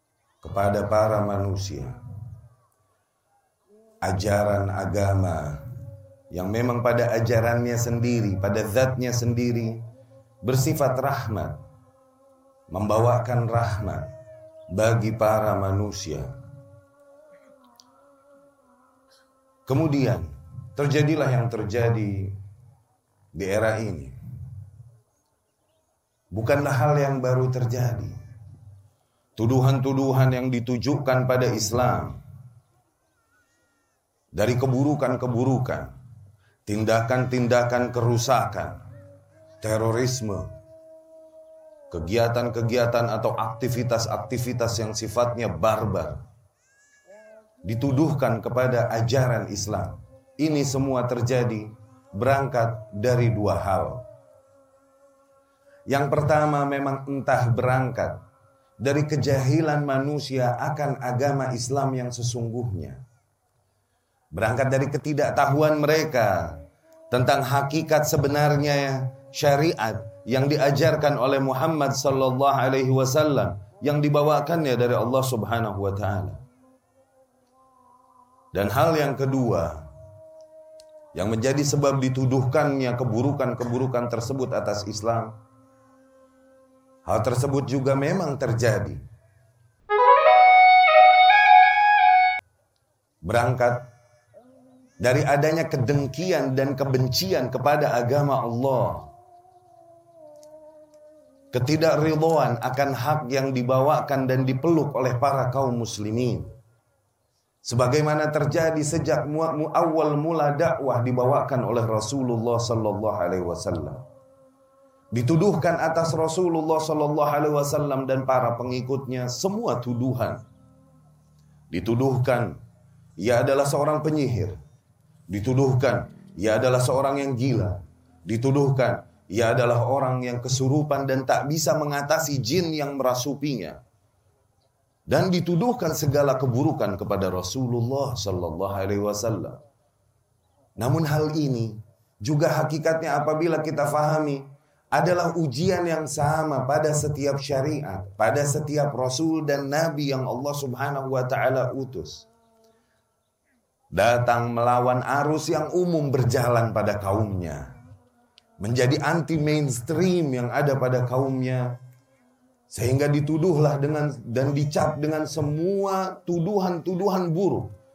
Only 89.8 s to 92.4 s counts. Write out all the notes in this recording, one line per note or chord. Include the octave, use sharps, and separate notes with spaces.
G#4
B4
C#5
D#5
F#5
D#5
F#5
F#5
G#5
F#5
G#5
F#5